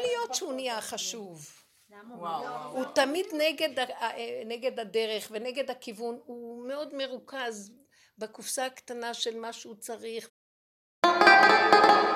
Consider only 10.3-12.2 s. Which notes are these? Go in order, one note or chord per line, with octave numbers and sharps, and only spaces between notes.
F4
G#4
G4
G#4
A4
G#4
A4
G#4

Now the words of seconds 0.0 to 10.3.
להיות שהוא נהיה וואו. הוא תמיד נגד, הדרך ונגד הכיוון, הוא מאוד מרוכז בקופסה הקטנה של מה שהוא צריך